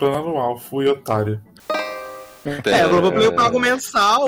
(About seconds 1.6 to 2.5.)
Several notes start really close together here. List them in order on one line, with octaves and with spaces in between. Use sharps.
D#5 G4 C5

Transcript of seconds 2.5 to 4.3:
É, a Globoplay eu pago mensal.